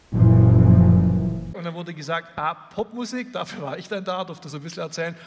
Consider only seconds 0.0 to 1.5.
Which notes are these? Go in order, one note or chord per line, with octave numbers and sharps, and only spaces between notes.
F#1 F#2 A#2 E3 F3